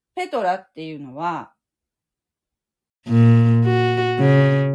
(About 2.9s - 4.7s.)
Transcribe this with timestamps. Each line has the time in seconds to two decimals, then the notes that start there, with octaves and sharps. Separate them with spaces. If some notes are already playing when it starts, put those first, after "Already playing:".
3.08 A#2
3.65 F#4
4.19 C#3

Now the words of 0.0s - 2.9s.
ペトラっていうのは、